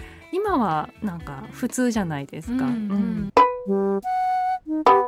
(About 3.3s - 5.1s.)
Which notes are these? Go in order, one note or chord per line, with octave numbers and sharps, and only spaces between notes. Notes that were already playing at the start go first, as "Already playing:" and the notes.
B4
G3
F#5
D#4
B3 G4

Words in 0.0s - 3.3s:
今はなんか普通じゃないですか。うんううん。